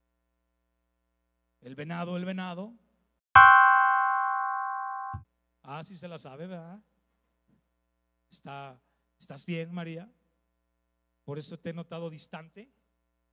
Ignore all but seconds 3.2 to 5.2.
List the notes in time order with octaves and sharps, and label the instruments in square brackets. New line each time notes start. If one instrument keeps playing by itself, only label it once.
[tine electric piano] G5 C6 C#6 E6 F#6 G6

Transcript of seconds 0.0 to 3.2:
El venado, el venado.